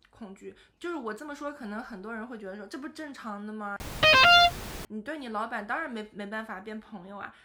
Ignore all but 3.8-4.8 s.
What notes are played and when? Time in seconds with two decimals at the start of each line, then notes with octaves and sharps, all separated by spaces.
4.03 D#5
4.14 C5
4.24 F5